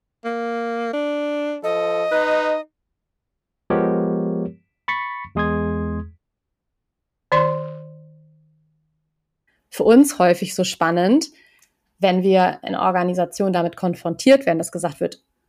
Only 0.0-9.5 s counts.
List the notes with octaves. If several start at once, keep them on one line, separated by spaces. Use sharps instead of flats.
A#3
D4
F3 A4 D#5
D#4 B4
F3 G#3 B3 G4 A#4 C#5
B5 C#6 A6 B6 C#7
E2 G#3 G#4 C6 D#6 G#6
D#3 D5 C6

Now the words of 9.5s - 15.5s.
für uns häufig so spannend, wenn wir in Organisationen damit konfrontiert werden, dass gesagt wird,